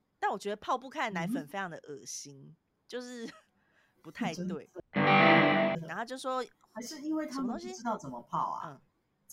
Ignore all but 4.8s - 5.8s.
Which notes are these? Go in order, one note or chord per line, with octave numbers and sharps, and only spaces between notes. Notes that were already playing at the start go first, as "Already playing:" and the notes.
G2 D3
G4
E4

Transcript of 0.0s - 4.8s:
但我觉得泡不开的奶粉非常的恶心，就是不 太对。